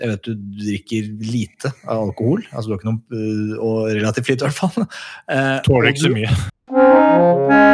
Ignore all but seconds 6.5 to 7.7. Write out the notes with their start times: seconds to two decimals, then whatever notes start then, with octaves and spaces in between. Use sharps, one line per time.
6.70 C4 C#4
6.89 D#4
7.08 F3
7.28 C#3
7.47 G#3 C#4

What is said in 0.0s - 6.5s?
Jeg vet du drikker lite av alkohol. altså du har ikke noe, øh, Og relativt lite, i hvert fall. Eh, Tåler ikke så mye.